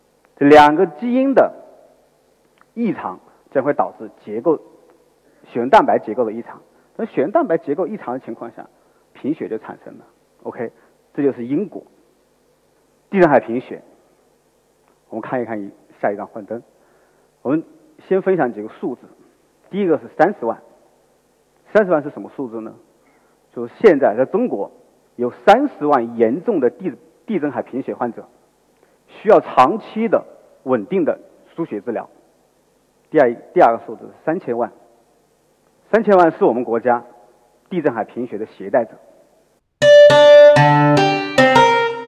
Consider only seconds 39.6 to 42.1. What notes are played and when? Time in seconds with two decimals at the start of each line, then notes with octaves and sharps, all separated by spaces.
39.82 D5
40.10 D4
40.56 D3
40.97 G4
41.38 C4
41.55 A#4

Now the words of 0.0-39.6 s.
这两个基因的异常，将会导致结构血红蛋白结构的异常。那血红蛋白结构异常的情况下，贫血就产生了。OK，这就是因果。地中海贫血，我们看一看一下一张幻灯，我们。先分享几个数字，第一个是三十万，三十万是什么数字呢？就是现在在中国有三十万严重的地地震海贫血患者，需要长期的稳定的输血治疗。第二第二个数字是三千万，三千万是我们国家地震海贫血的携带者，